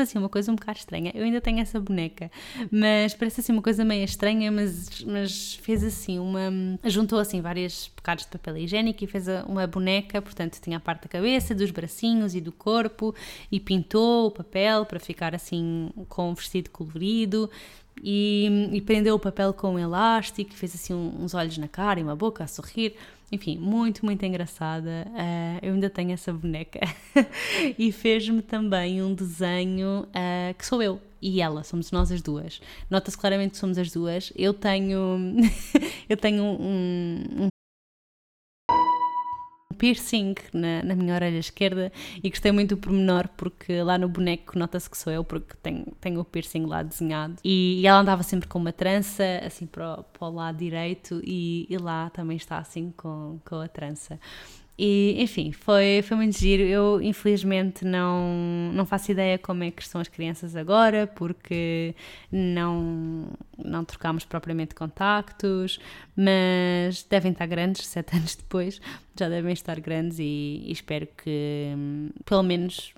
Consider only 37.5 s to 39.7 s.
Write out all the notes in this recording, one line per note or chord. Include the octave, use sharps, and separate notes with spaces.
B5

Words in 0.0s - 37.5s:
assim uma coisa um bocado estranha. Eu ainda tenho essa boneca, mas parece assim uma coisa meio estranha, mas, mas fez assim uma. juntou assim vários bocados de papel higiênico e fez uma boneca, portanto tinha a parte da cabeça, dos bracinhos e do corpo e pintou o papel para ficar assim com um vestido colorido e, e prendeu o papel com um elástico, fez assim uns olhos na cara e uma boca a sorrir. Enfim, muito, muito engraçada. Uh, eu ainda tenho essa boneca. e fez-me também um desenho uh, que sou eu e ela, somos nós as duas. Nota-se claramente que somos as duas. Eu tenho, eu tenho um, um